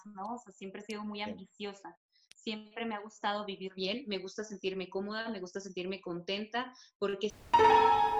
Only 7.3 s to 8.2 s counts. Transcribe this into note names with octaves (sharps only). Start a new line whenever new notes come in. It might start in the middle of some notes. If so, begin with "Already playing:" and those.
A#5
A4
A#5
G#5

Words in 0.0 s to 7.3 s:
¿no? O sea, siempre he sido muy ambiciosa siempre me ha gustado vivir bien, me gusta sentirme cómoda, me gusta sentirme contenta, porque